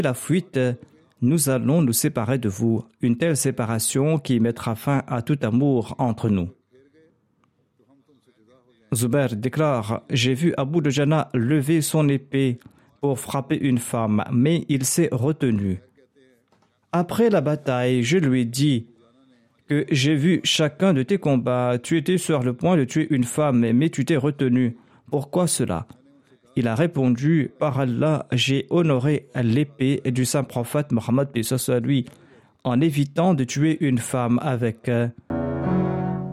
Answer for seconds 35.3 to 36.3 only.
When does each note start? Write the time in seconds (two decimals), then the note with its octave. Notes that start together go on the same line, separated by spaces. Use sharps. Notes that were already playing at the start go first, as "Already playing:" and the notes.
Already playing: E2 C#3
35.64 F#3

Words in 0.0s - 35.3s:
la fuite, nous allons nous séparer de vous, une telle séparation qui mettra fin à tout amour entre nous. Zubair déclare J'ai vu Abu Djana lever son épée pour frapper une femme, mais il s'est retenu. Après la bataille, je lui ai dit que j'ai vu chacun de tes combats. Tu étais sur le point de tuer une femme, mais tu t'es retenu. Pourquoi cela? Il a répondu Par Allah, j'ai honoré l'épée du saint prophète Mohammed lui en évitant de tuer une femme avec.